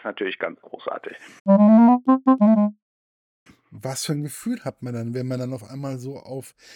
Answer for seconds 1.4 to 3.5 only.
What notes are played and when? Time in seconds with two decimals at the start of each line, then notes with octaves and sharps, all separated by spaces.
1.48 G3
1.58 G#3
1.68 A3
1.78 A#3
1.88 B3
2.08 C4
2.27 C4
2.41 G#3
2.47 A3
2.56 G#3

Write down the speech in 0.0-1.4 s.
das natürlich ganz großartig.